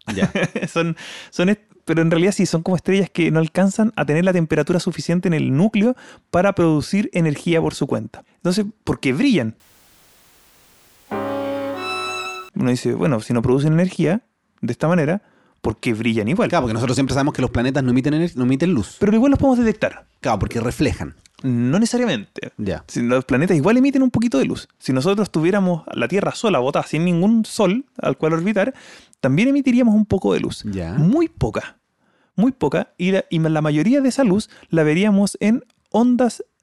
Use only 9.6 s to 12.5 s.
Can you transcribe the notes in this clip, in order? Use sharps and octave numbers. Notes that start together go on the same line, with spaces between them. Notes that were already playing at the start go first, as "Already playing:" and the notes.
G#2 C#4 G4
F#4 E6